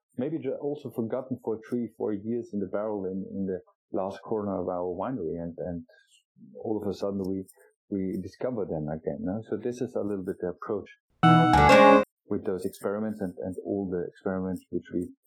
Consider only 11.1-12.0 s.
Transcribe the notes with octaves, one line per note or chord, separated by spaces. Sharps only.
B2 E3 D#4 F#5 E6
D2 G2 D3 G#5
G#3 C#4 D4 C5 C#5